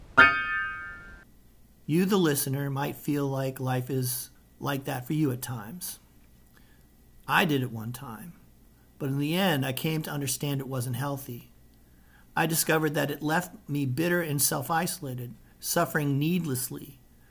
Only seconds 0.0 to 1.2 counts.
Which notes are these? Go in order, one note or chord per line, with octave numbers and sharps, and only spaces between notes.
D#6 F6 G6 A6 C#7 D#7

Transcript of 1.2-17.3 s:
You, the listener, might feel like life is like that for you at times. I did it one time, but in the end, I came to understand it wasn't healthy. I discovered that it left me bitter and self isolated, suffering needlessly,